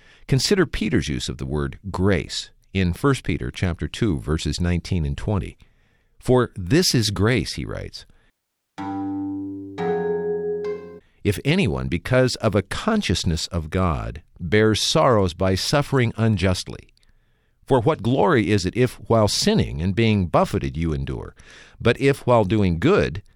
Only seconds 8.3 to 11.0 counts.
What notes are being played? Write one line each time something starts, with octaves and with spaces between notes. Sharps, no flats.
G2
F2 F#3 G#4
C5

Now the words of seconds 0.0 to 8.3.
Consider Peter's use of the word grace in 1 Peter chapter 2 verses 19 and 20. For this is grace, he writes,